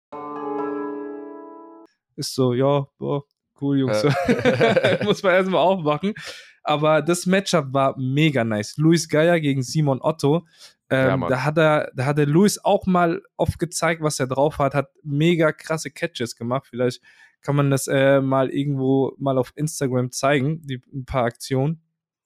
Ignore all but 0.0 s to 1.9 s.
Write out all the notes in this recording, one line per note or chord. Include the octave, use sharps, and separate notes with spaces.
D3
G#4
E4